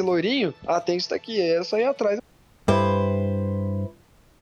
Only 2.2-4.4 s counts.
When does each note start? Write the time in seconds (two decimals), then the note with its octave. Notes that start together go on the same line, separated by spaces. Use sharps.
2.68 G2 E4 B4 C5